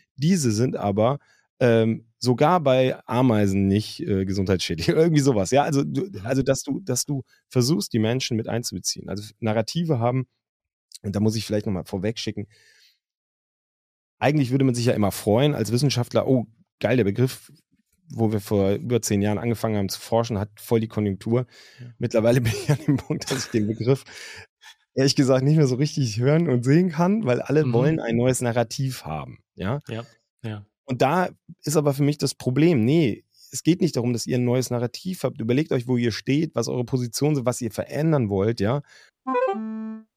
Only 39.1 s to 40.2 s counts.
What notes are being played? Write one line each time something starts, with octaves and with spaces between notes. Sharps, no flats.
C4
B4
C5
G4
A3